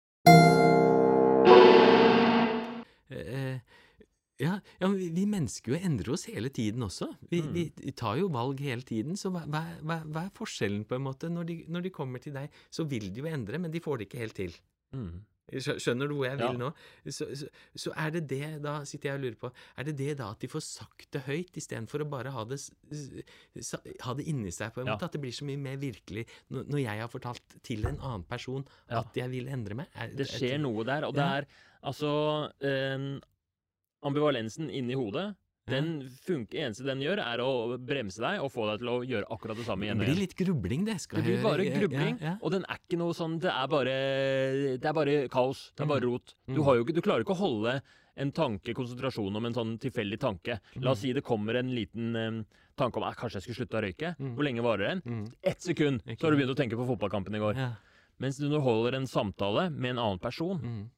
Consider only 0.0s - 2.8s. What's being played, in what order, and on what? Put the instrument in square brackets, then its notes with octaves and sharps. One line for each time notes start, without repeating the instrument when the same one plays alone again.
[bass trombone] C2 [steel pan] E3 [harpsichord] F5
[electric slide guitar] A#3 B3 A4 [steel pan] F#4 B4